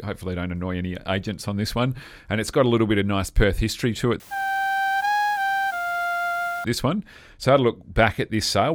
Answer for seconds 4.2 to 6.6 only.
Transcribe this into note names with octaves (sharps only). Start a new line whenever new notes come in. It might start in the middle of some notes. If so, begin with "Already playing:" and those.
G5
G#5
G5
F5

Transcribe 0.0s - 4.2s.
Hopefully, I don't annoy any agents on this one, and it's got a little bit of nice Perth history to it.